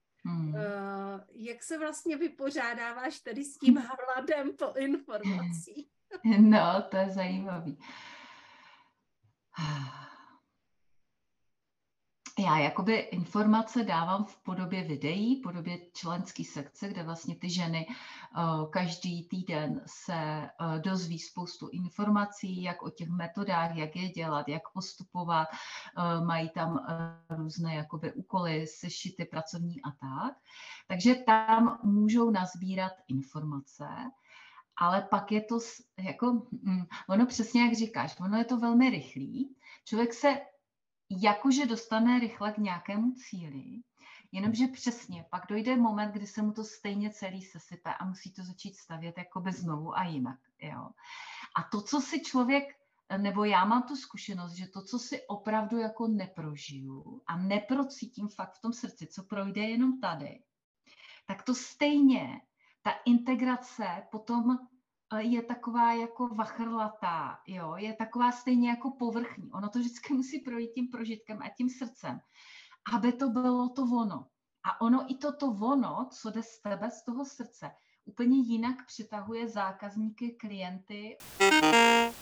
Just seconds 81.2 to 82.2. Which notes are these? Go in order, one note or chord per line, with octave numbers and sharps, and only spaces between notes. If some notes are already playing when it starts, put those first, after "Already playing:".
G3
D#4
D#3
A#3